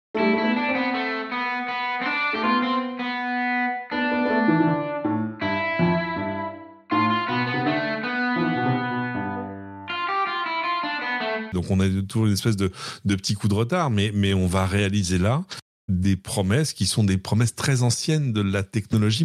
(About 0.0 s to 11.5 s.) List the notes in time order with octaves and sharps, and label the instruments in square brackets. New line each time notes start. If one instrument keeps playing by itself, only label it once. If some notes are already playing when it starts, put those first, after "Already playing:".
[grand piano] A3
[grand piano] G3 [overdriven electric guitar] E4
[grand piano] A3 [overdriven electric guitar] E4
[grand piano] B3
[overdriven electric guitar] D4
[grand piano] C4
[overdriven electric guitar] B3
A3
B3
B3
C4
D4
[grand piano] A3 [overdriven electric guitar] G4
[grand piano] B3 [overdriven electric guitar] F4
[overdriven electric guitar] C4
B3
[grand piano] B3 [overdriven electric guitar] D4
[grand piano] B3
B3
A3
E3
E3
D3
A2
[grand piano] G2 [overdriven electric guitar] E4
[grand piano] F2
G2
[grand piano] A2 [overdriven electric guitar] F4
[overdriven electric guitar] F4
[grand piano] B2 [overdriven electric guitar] B3
[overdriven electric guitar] B3
[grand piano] C3
[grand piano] D3 [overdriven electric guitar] A3
[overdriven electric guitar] B3
[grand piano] F3
E3
B2
C3
B2
G2
[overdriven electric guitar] F4
G4
F4
E4
F4
D4
B3
A3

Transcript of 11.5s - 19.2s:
Donc on a toujours une espèce de de petit coup de retard, mais mais on va réaliser là des promesses qui sont des promesses très anciennes de la technologie.